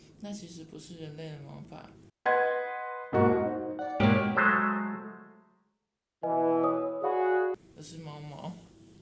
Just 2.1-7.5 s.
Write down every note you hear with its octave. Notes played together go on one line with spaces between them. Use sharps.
B4 D#5 F#5 C6 G#6
E1 G#2 A#3 F#4
D#4 C5
D5 F#5
G#2 B2 G#3 A#3 G4 C#5
F#3 G#3 A3 C5
B2 E3 B4 D#5 G#5
C#5 D#6
F#4 G#4 D5 F5 B5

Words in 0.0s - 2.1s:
：“那其实不是人类的毛发，